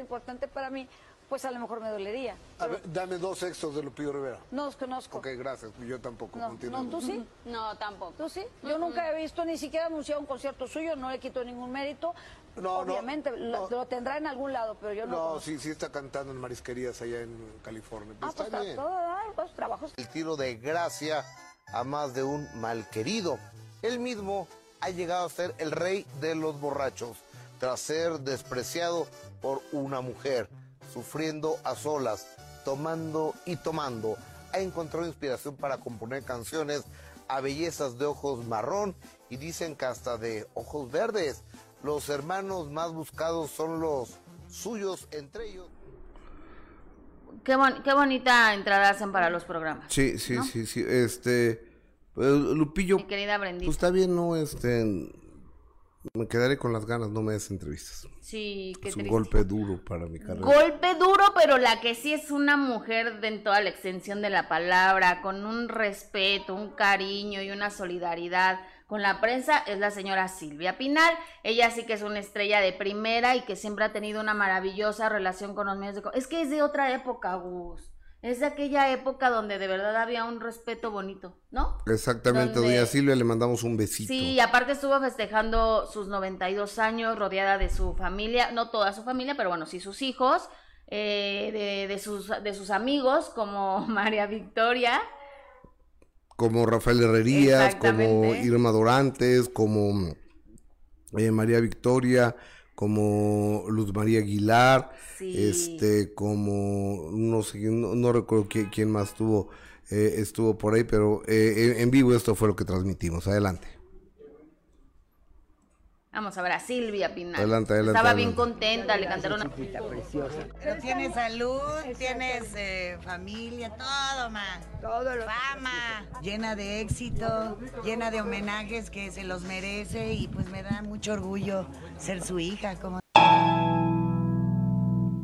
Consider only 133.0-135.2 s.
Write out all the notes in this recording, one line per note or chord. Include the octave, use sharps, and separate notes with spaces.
B1 E3 D#4 E4 G#5 A5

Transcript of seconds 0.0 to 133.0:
importante para mí, pues a lo mejor me dolería. A ver, dame dos exos de Lupillo Rivera. No los conozco. Ok, gracias. Yo tampoco. No, continúo. no, ¿tú sí? No, tampoco. ¿Tú sí? Yo nunca he visto ni siquiera anunciado un concierto suyo, no le quito ningún mérito. No, no, Obviamente, lo, no. lo tendrá en algún lado, pero yo no. No, sí, sí está cantando en marisquerías allá en California. Ah, pues está está bien. todo, ah, pues trabajos. El tiro de gracia a más de un malquerido. Él mismo ha llegado a ser el rey de los borrachos, tras ser despreciado por una mujer, sufriendo a solas, tomando y tomando. Ha encontrado inspiración para componer canciones a bellezas de ojos marrón y dicen que hasta de ojos verdes. Los hermanos más buscados son los suyos entre ellos. Qué, bon- qué bonita entrada hacen para los programas. Sí, sí, ¿no? sí, sí. Este, pues, Lupillo, Mi querida Brendita. pues está bien, no, este, me quedaré con las ganas, no me des entrevistas. Sí, qué es un triste. golpe duro para mi carrera. Golpe duro, pero la que sí es una mujer de en toda la extensión de la palabra, con un respeto, un cariño y una solidaridad con la prensa, es la señora Silvia Pinal. Ella sí que es una estrella de primera y que siempre ha tenido una maravillosa relación con los medios de... Es que es de otra época, Gus. Es de aquella época donde de verdad había un respeto bonito, ¿no? Exactamente, donde- doña Silvia, le mandamos un besito. Sí, y aparte estuvo festejando sus 92 años rodeada de su familia, no toda su familia, pero bueno, sí sus hijos, eh, de, de sus, de sus amigos como María Victoria. Como Rafael Herrerías, como. Irma Dorantes, como eh, María Victoria, como Luz María Aguilar, Sí. este, como no sé, no, no recuerdo quién, quién más estuvo, eh, estuvo por ahí, pero eh, en en vivo esto fue lo que transmitimos. Adelante. Vamos a ver a Silvia Pinal. Adelante, adelante, Estaba bien contenta, le cantaron una... Pero tienes salud, tienes eh, familia, todo, ma. Todo lo Fama, llena de éxito, llena de homenajes que se los merece y pues me da mucho orgullo ser su hija, ¿cómo